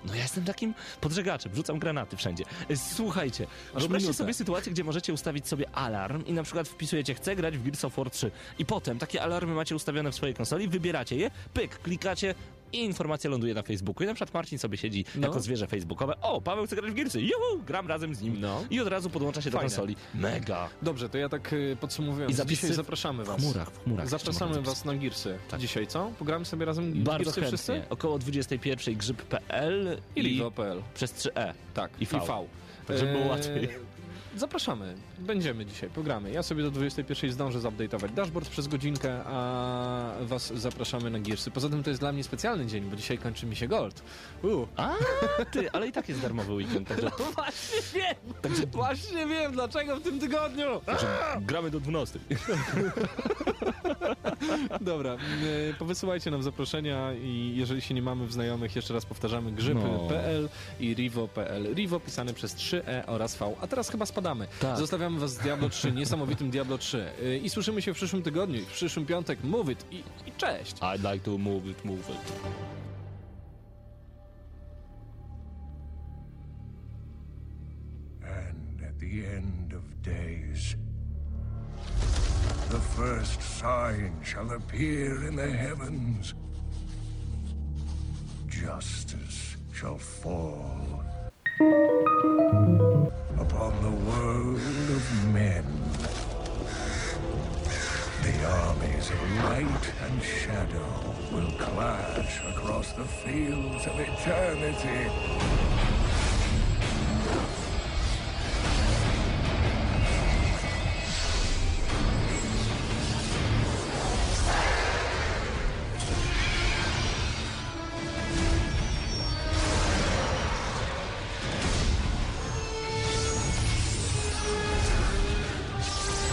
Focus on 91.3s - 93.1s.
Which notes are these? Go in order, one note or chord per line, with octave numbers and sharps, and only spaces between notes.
A#6
D#4
D5
B4
D#6
D#4
E5
G#2
F3
B4
D3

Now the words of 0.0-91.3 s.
No ja jestem takim podżegaczem, rzucam granaty wszędzie. Słuchajcie, wyobraźcie minutę. sobie sytuację, gdzie możecie ustawić sobie alarm i na przykład wpisujecie chcę grać w Gears of War 3 i potem takie alarmy macie ustawione w swojej konsoli, wybieracie je, pyk, klikacie i informacja ląduje na Facebooku. I na przykład Marcin sobie siedzi No. jako zwierzę facebookowe. O, Paweł chce grać w Gearsy, juhu, gram razem z nim. No. I od razu podłącza się do Fajne. konsoli. Mega. Dobrze, to ja tak y, podsumowując, I zapisy dzisiaj w zapraszamy was. chmurach, w chmurach Zapraszamy was na Girsy. Tak. Dzisiaj, co? Pogramy sobie razem w Bardzo chętnie. wszyscy? Około 21 grzyb.pl I Ligo.pl. przez 3e. Tak, I V. i V. Żeby było łatwiej. Zapraszamy. Będziemy dzisiaj, pogramy. Ja sobie do 21 zdążę zupdate'ować dashboard przez godzinkę, a was zapraszamy na Gearsy. Poza tym to jest dla mnie specjalny dzień, bo dzisiaj kończy mi się Gold. Uh. A, ty, ale i tak jest darmowy weekend, także, No właśnie wiem! Właśnie wiem, dlaczego w tym tygodniu! także gramy do 12. Dobra, e, powysyłajcie nam zaproszenia i jeżeli się nie mamy w znajomych, jeszcze raz powtarzamy grzyby.pl i rivo.pl. Rivo pisane przez 3e oraz V. A teraz chyba spadamy. Tak. Zostawiamy was z Diablo 3, niesamowitym Diablo 3. E, I słyszymy się w przyszłym tygodniu, w przyszłym piątek. Move it i, i cześć! I'd like to move it, move it. And at the end of days. The first sign shall appear in the heavens. Justice shall fall